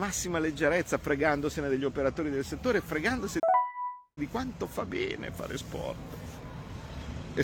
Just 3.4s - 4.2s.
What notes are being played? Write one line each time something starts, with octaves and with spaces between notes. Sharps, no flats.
E5
F#5
B5